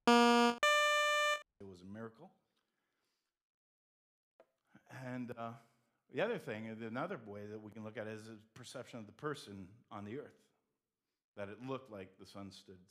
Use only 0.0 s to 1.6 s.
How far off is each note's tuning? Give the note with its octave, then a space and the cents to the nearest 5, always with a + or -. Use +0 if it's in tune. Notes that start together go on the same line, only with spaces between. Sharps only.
A#3 +35
D5 +20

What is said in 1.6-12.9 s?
it was a miracle. And uh, the other thing, another way that we can look at it is the perception of the person on the earth that it looked like the sun stood